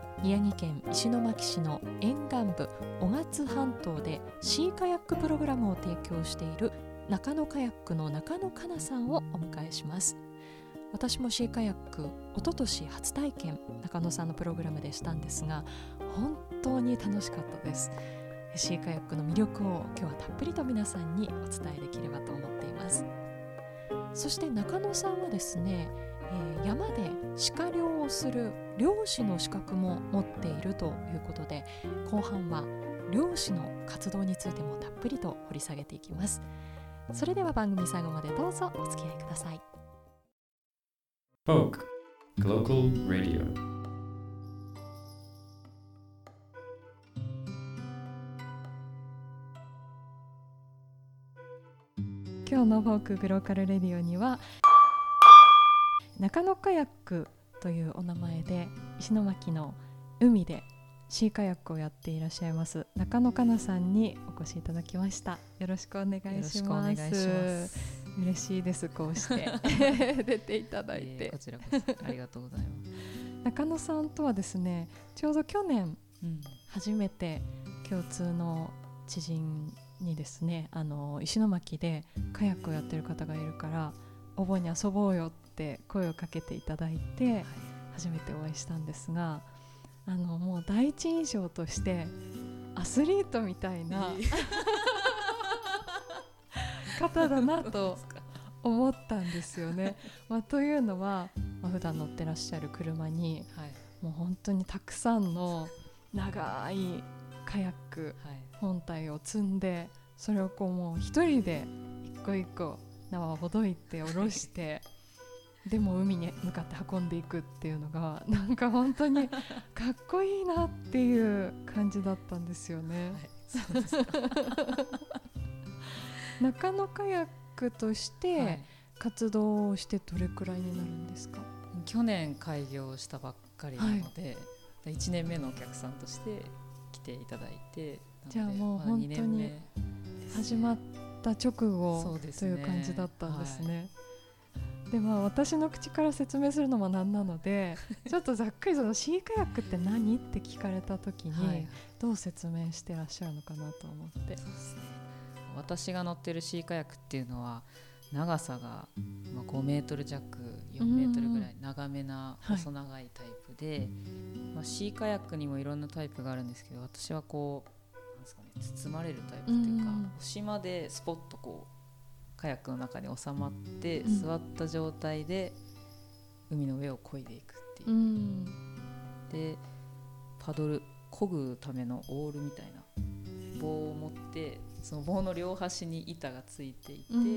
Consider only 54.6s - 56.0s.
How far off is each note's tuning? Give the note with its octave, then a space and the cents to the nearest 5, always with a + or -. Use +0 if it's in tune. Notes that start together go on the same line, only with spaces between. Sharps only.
D6 -15
D6 +25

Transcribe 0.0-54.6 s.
宮城県石巻市の沿岸部雄勝半島でシーカヤックプログラムを提供している中野カヤックの中野かなさんをお迎えします。私もシーカヤックおととし初体験中野さんのプログラムでしたんですが本当に楽しかったです。シーカヤックの魅力を今日はたっぷりと皆さんにお伝えできればと思っています。そして中野さんはですねえー、山で鹿猟をする漁師の資格も持っているということで後半は漁師の活動についてもたっぷりと掘り下げていきます。それでは番組最後までどうぞお付き合いください。Folk Global Radio. 今日のフォークグローカルレディオには